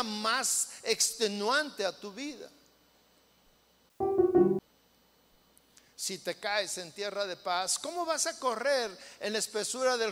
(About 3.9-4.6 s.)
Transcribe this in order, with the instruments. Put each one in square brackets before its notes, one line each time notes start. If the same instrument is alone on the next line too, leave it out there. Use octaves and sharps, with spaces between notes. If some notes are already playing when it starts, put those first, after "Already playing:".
[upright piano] G4
F#4
D#3 G3 F#4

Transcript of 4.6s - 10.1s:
Si te caes en tierra de paz, ¿cómo vas a correr en la espesura del